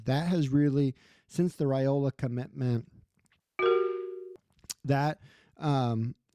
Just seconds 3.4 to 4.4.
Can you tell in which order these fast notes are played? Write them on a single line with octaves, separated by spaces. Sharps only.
F#4 A#4 G4